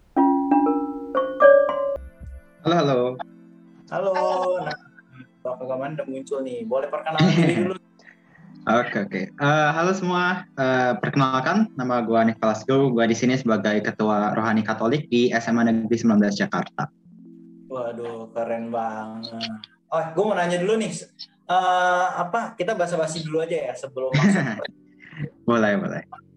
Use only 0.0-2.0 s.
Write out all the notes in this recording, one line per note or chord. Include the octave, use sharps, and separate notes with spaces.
C#4 F4
D4 F4
A#4
C5 C#6
C#5 D5 D6
C6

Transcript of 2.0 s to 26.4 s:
Halo, halo. Halo. Halo. Nah, ketua keagamaan udah muncul nih. Boleh perkenalan diri dulu. Oke, oke. Eh, halo semua. Eh, perkenalkan, nama gue Nicholas Go. Gue di sini sebagai Ketua Rohani Katolik di SMA Negeri 19 Jakarta. Waduh, keren banget. Oh, gue mau nanya dulu nih. Eh, apa kita basa-basi dulu aja ya sebelum masuk. Boleh, boleh.